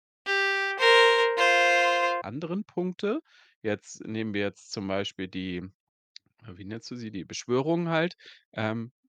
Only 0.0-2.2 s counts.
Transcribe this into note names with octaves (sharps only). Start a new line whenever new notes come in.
G4
A#4 C5
F4 C5